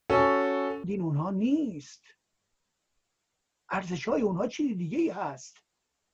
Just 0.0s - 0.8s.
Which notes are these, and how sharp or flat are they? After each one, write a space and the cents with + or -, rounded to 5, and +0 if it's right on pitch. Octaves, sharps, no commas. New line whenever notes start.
C#4 +5 F#4 +0 A4 +0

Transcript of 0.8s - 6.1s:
دین اونها نیست. ارزش های اونها چیز دیگه ای هست.